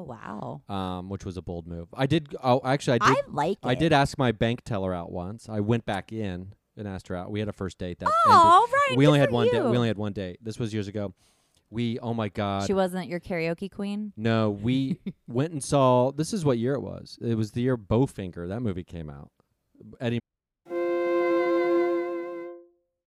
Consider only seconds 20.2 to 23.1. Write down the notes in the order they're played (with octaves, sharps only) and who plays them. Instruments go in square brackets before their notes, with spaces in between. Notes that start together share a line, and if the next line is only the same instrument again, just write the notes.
[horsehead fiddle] F4 C5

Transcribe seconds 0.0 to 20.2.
wow, um, which was a bold move. I did. Oh, actually, I did. I like it. I did ask my bank teller out once. I went back in and asked her out. We had a first date that ended. Oh right, we only had one date. We only had one date. This was years ago. We oh my god. She wasn't your karaoke queen. no, we went and saw. This is what year it was. It was the year Bowfinger. That movie came out. Eddie